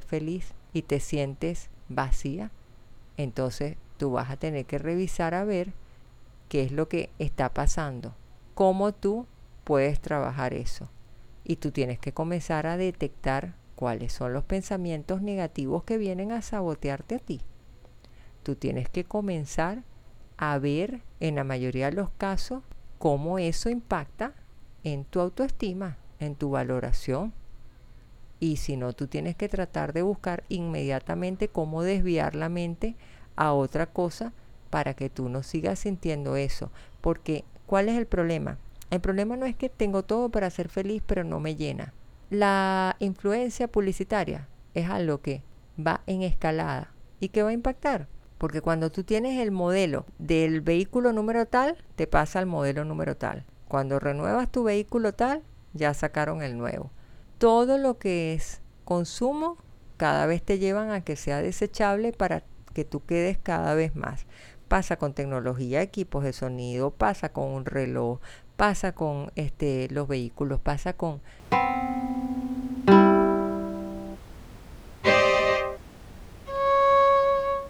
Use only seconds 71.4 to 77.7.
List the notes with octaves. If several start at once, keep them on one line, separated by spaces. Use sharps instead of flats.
B3 C4
G3 E4
G4 C5 D5 D#5
C#5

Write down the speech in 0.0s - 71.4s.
feliz y te sientes vacía, entonces tú vas a tener que revisar a ver qué es lo que está pasando, cómo tú puedes trabajar eso. Y tú tienes que comenzar a detectar cuáles son los pensamientos negativos que vienen a sabotearte a ti. Tú tienes que comenzar a ver en la mayoría de los casos cómo eso impacta en tu autoestima, en tu valoración. Y si no, tú tienes que tratar de buscar inmediatamente cómo desviar la mente a otra cosa para que tú no sigas sintiendo eso. Porque, ¿cuál es el problema? El problema no es que tengo todo para ser feliz, pero no me llena. La influencia publicitaria es algo que va en escalada. ¿Y que va a impactar? Porque cuando tú tienes el modelo del vehículo número tal, te pasa al modelo número tal. Cuando renuevas tu vehículo tal, ya sacaron el nuevo. Todo lo que es consumo, cada vez te llevan a que sea desechable para que tú quedes cada vez más. Pasa con tecnología, equipos de sonido, pasa con un reloj, pasa con este, los vehículos, pasa con,